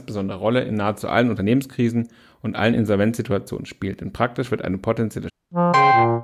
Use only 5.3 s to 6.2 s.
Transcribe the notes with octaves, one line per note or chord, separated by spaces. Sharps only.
F3
C#3 G5 C6
A#2